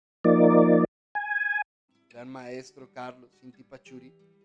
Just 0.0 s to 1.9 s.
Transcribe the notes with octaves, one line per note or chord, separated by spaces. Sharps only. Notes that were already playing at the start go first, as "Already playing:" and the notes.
F3 A#3 D#4 D5
G#5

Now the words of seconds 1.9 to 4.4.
Gran maestro Carlos Cinti Pachuri.